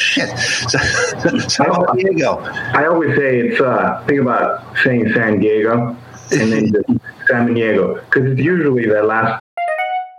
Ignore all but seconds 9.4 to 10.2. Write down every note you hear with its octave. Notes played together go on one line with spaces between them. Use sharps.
F5
D#5
F#5